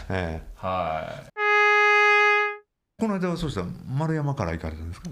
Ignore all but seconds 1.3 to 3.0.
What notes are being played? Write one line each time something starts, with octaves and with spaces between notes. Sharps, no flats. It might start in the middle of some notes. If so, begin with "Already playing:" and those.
G#4